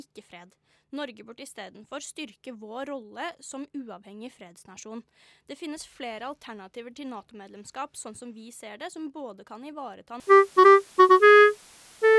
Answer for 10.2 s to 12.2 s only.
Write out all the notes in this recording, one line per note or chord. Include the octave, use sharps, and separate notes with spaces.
G4
F#4
G4
F#4
F#4
G#4
A4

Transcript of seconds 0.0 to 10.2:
ikke fred. Norge burde istedenfor styrke vår rolle som uavhengig fredsnasjon. Det finnes flere alternativer til Nato-medlemskap, sånn som vi ser det, som både kan ivareta